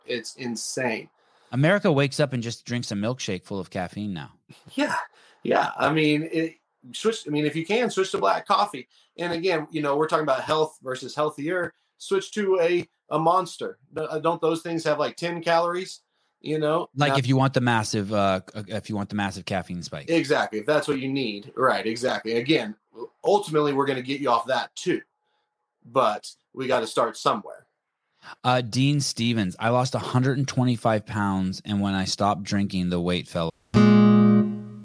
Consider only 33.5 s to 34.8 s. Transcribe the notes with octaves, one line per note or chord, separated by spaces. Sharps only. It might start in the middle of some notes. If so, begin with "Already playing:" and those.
A#2 G#3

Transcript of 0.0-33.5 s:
It's insane. America wakes up and just drinks a milkshake full of caffeine now. Yeah, yeah. I mean, it, switch. I mean, if you can switch to black coffee, and again, you know, we're talking about health versus healthier. Switch to a a monster. Don't those things have like ten calories? You know, Like Now- if you want the massive, uh, if you want the massive caffeine spike. exactly if that's what you need, right? Exactly. Again, ultimately, we're going to get you off that too, but we got to start somewhere. Uh, Dean Stevens, I lost 125 pounds, and when I stopped drinking, the weight fell